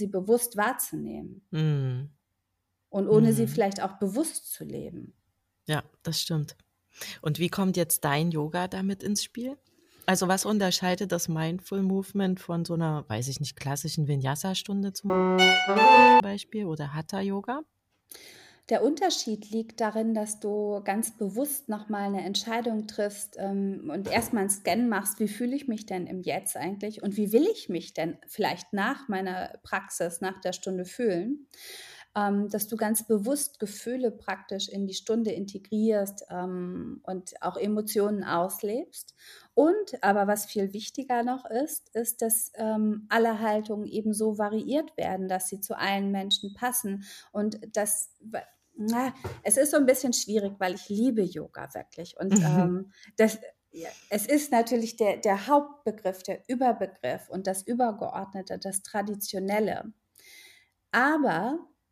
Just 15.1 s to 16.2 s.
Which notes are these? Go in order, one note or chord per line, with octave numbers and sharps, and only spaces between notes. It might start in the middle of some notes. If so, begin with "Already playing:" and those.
Already playing: F#3
F#5
G3
A3 A5
C4
B3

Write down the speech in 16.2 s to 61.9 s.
Beispiel oder Hatha-Yoga? Der Unterschied liegt darin, dass du ganz bewusst nochmal eine Entscheidung triffst ähm, und erstmal einen Scan machst, wie fühle ich mich denn im Jetzt eigentlich und wie will ich mich denn vielleicht nach meiner Praxis, nach der Stunde fühlen ähm, dass du ganz bewusst Gefühle praktisch in die Stunde integrierst ähm, und auch Emotionen auslebst. Und aber was viel wichtiger noch ist, ist, dass ähm, alle Haltungen eben so variiert werden, dass sie zu allen Menschen passen und dass na, es ist so ein bisschen schwierig, weil ich liebe Yoga wirklich und mhm. ähm, das es ist natürlich der, der Hauptbegriff, der Überbegriff und das Übergeordnete, das Traditionelle. Aber